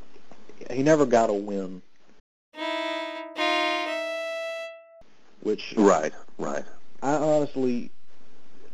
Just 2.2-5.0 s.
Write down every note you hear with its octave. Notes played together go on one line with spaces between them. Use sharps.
D#4 E4
D#4 F4
E5